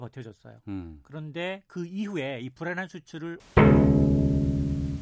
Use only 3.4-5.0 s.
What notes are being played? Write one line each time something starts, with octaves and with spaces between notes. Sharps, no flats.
D#1 C#2 B2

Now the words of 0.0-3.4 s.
버텨줬어요. 음. 그런데 그 이후에 이 불안한 수출을